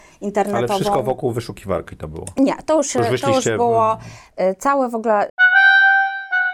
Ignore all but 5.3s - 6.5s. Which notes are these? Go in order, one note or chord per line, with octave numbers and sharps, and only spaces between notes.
F#5
G5
F#5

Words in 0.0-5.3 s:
internetową. Ale wszystko wokół wyszukiwarki to było. Nie, to już, To już to już było e, całe w ogóle